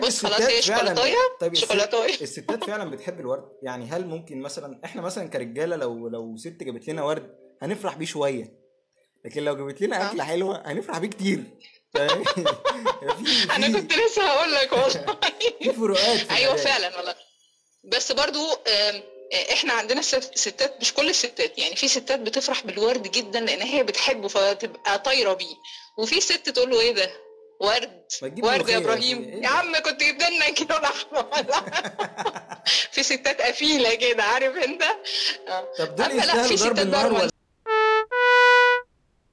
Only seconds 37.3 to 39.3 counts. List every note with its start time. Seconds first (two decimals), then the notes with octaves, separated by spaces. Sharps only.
37.68 A4
38.14 B4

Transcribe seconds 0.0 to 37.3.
بص خلاص هي شوكولاتاية طيب شوكولاتاية. الستات فعلا بتحب الورد؟ يعني هل ممكن مثلا إحنا مثلا كرجالة لو لو ست جابت لنا ورد هنفرح بيه شوية. لكن لو جابت لنا آه. اكله حلوة هنفرح بيه كتير. أنا كنت لسه هقول لك والله. في فروقات أيوه. فعلا والله. بس برضو آه، إحنا عندنا ست- ستات مش كل الستات يعني في ستات بتفرح بالورد جدا لأن هي بتحبه فتبقى طايرة بيه. وفي ست تقول له إيه ده؟ ورد. ورد يا إبراهيم. إيه؟ يا عم كنت جبت لنا كيلو لحمة. في ستات قفيله كده عارف أنت؟ آه. طب دول أما لا، في يستاهلوا ضرب النار ولا